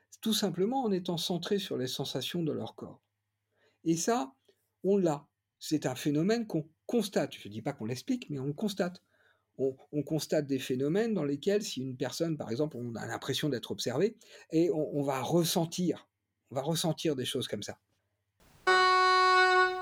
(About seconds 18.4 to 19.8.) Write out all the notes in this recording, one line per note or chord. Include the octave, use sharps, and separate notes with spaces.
F#4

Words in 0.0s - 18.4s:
tout simplement en étant centrés sur les sensations de leur corps. Et ça, on l'a. C'est un phénomène qu'on constate. Je ne dis pas qu'on l'explique, mais on le constate. On, constate des phénomènes dans lesquels, si une personne, par exemple, on a l'impression d'être observé, et on, va ressentir, on va ressentir des choses comme ça.